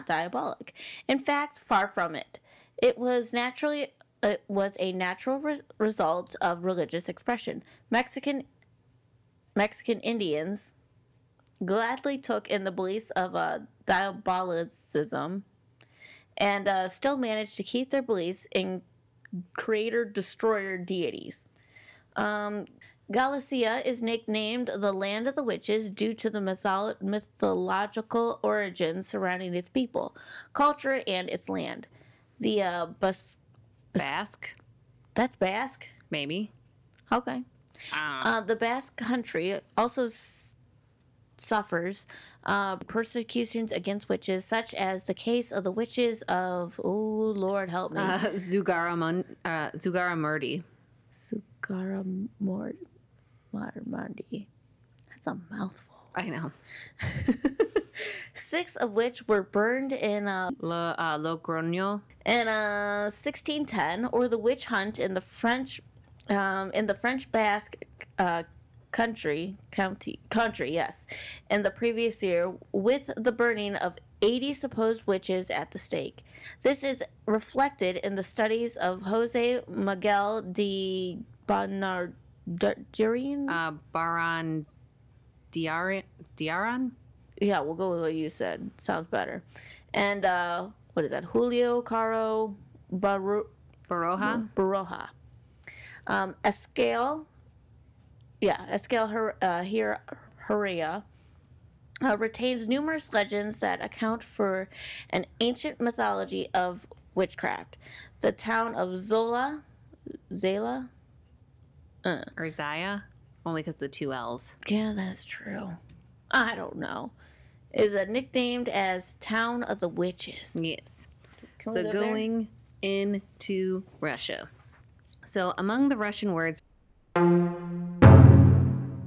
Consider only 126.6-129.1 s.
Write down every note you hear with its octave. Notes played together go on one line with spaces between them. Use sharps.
F3
F#2 A2 C3